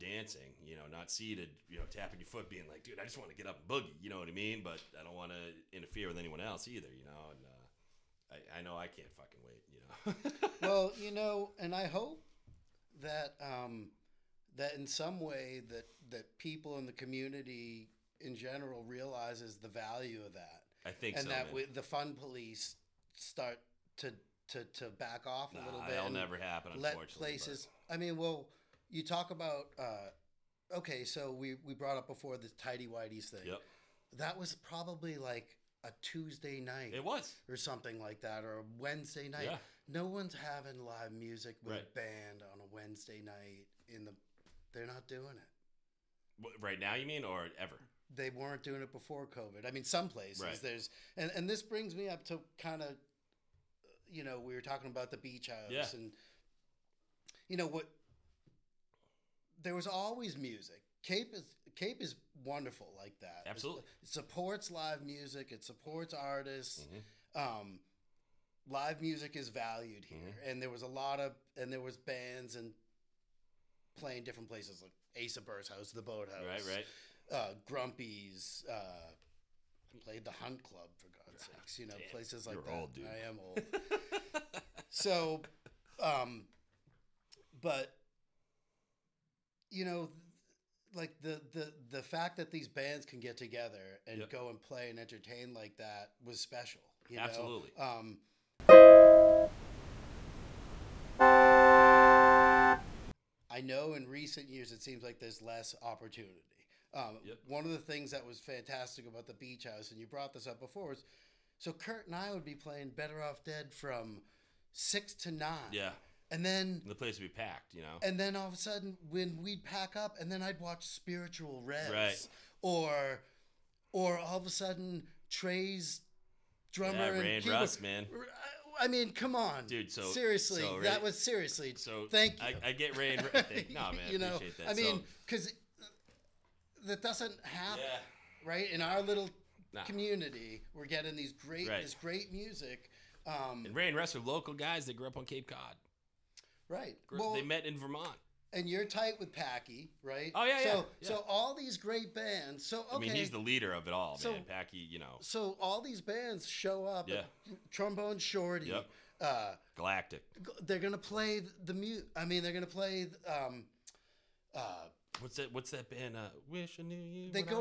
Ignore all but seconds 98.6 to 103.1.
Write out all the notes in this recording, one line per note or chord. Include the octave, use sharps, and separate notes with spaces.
E4 C5 D#5
C4 G4 C5 F#5 A5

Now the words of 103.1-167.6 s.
I know in recent years it seems like there's less opportunity. Um, Yep. One of the things that was fantastic about the Beach House, and you brought this up before, was so Kurt and I would be playing Better Off Dead from six to nine. yeah And then the place would be packed you know and then all of a sudden when we'd pack up and then I'd watch Spiritual Rez. Right. Or or all of a sudden Trey's drummer Yeah, and Ray and Russ, man. I mean, come on, Dude, so- seriously, so Ray- that was seriously. So thank you. I, I get Ray and Ray. Thank, no, man, you know, appreciate that. I mean, So, because that doesn't happen, yeah, right? In our little Nah. community, we're getting these great, Right. this great music. Um, and Ray and Russ are local guys that grew up on Cape Cod. right. Well, they met in Vermont. and you're tight with Packy, right? Oh, yeah, so, yeah, yeah. So all these great bands. So okay. I mean, he's the leader of it all, So- man. Packy, you know, so all these bands show up. Yeah. Trombone Shorty. Yep. Uh, Galactic. they're gonna play the mute. I mean, they're gonna play. Um, uh, What's that? What's that band? Uh, Wish I knew you. they go